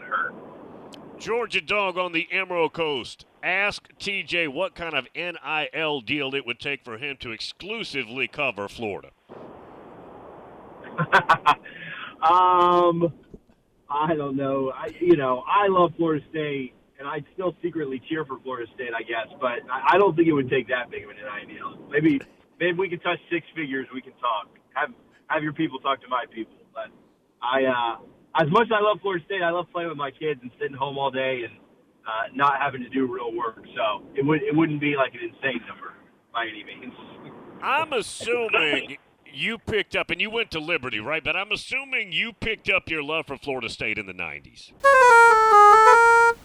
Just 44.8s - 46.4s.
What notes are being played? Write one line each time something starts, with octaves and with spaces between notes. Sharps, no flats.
C#5
C5
B4
A#4
A4
G#4
A4
B4
A#4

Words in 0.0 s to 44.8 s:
hurt. Georgia Dog on the Emerald Coast. Ask TJ what kind of NIL deal it would take for him to exclusively cover Florida. um, I don't know. I, you know, I love Florida State, and I'd still secretly cheer for Florida State, I guess. But I, I don't think it would take that big of an NIL. Maybe, maybe we can touch six figures. We can talk. Have have your people talk to my people. But I, uh, as much as I love Florida State, I love playing with my kids and sitting home all day and uh, not having to do real work. So it would it wouldn't be like an insane number by any means. I'm assuming you picked up, and you went to Liberty, right? But I'm assuming you picked up your love for Florida State in the '90s.